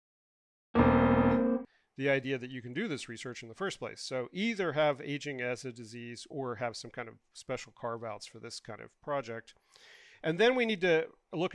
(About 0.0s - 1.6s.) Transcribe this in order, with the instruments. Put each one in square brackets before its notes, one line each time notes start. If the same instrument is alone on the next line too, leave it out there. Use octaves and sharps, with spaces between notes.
[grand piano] E1 E2 [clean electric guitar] A#3 C4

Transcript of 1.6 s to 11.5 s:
the idea that you can do this research in the first place. So either have aging as a disease or have some kind of special carve outs for this kind of project. And then we need to look